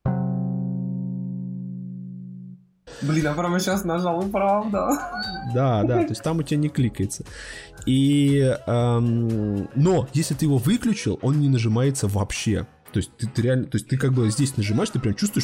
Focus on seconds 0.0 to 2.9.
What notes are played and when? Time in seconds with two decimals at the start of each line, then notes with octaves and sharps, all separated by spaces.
0.06 C3 F#3